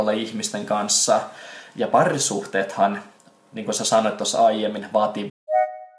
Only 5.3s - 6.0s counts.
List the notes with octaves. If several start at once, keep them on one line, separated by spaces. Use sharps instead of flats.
D#5 F#5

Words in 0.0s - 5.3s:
olla ihmisten kanssa. Ja parisuhteethan, niin kuin sä sanoit tuossa aiemmin, vaatii